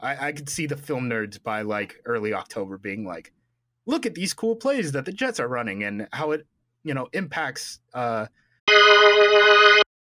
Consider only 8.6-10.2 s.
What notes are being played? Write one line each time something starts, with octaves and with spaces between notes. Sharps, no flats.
G#4 D#5 B5 C6 D#6 F#6